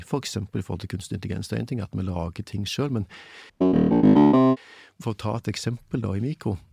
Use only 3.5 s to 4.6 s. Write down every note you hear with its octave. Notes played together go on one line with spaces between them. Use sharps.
F#2
D#1
A#1
G#1
D2
C3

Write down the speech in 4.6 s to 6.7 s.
for å ta et eksempel da i mikro.